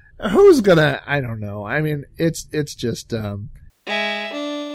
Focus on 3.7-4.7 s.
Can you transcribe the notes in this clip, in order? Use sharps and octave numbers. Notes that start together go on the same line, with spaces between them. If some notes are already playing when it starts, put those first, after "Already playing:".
G#3 E5
D4